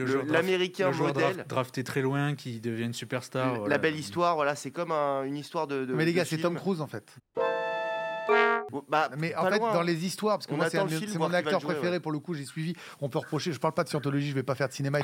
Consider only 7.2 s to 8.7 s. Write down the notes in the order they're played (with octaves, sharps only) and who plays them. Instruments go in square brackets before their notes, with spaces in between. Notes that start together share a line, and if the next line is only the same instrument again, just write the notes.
[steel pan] A#4 C5 [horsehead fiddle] E5 A5
[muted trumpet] A#3 [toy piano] G#4 F#5